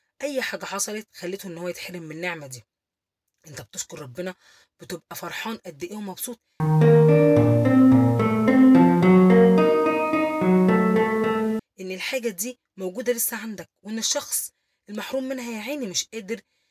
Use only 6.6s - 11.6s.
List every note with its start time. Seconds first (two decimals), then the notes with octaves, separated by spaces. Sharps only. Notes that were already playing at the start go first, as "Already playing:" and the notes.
Already playing: D#3
6.81 A#3
7.09 D4
7.36 A#2
7.65 C4
7.92 A#2
8.19 A3
8.48 C4
8.75 F3
9.03 F#3
9.30 A#3
9.58 D#4
9.86 D#4
10.13 D#4
10.41 F#3
10.68 A3
10.96 A3
11.24 A3